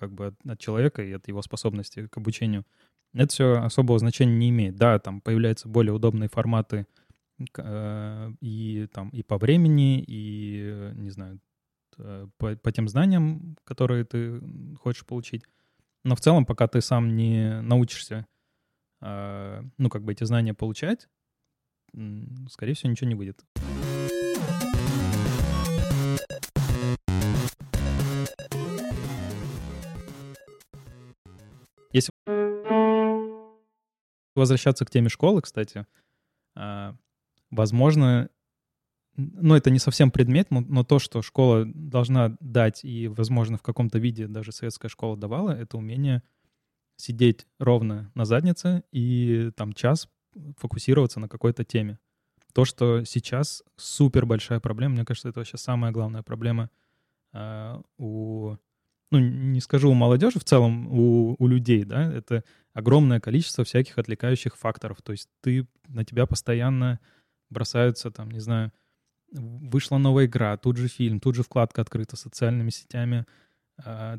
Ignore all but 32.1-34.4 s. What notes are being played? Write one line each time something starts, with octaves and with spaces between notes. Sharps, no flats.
G#3
A3